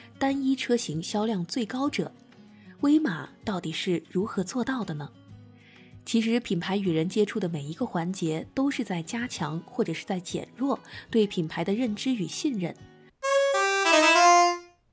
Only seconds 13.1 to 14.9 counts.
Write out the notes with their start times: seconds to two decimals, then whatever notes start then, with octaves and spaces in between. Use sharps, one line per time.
13.24 C#5
13.54 G4
13.85 E4
13.93 D#4
14.02 E4
14.15 F4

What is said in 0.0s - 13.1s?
单一车型销量最高者。威马到底是如何做到的呢？其实，品牌与人接触的每一个环节，都是在加强或者是在减弱对品牌的认知与信任。